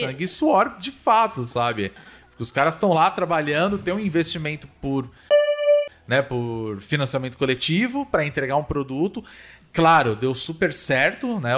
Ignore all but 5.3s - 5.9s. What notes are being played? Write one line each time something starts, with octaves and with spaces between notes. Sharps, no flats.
D5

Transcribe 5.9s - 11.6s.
né, por financiamento coletivo para entregar um produto. Claro, deu super certo, né?